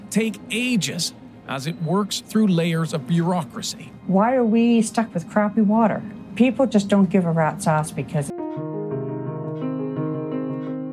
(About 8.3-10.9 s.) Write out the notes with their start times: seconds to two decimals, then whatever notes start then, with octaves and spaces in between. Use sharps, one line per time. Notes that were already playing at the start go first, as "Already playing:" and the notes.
Already playing: F4
8.38 D#4
8.56 D#3
8.73 G#3
8.91 C3
9.09 D#4
9.26 D#3
9.44 D#3
9.61 C4
9.79 G#4
9.96 D#3
10.14 D#3
10.31 C4
10.49 D#3
10.67 C4